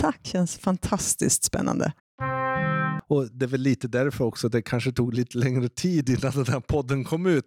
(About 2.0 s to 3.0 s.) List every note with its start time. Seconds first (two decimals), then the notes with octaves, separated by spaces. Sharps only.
2.20 C3 C4
2.56 D#3 G3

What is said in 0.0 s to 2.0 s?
Tack, känns fantastiskt spännande.